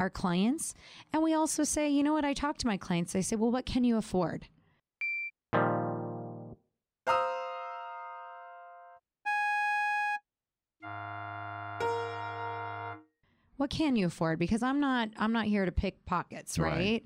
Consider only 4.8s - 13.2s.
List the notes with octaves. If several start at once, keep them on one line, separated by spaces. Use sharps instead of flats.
D7
A#2 D#3 F3 G3
C5 F5 A#5 D#6 E6
G#5
G#2 F5
A#4